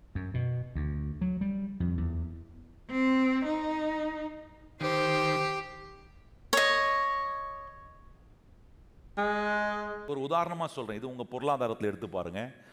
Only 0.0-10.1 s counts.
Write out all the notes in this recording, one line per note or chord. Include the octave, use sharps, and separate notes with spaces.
F#2
B2
D2
F#3
G3
F2
E2
C4
D#4
D#3 G4 C5
C#5 D#5
G#3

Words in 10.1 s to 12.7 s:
ஒரு உதாரணமாக சொல்கிறேன் இது உங்கள் பொருளாதாரத்தில் எடுத்து பாருங்கள்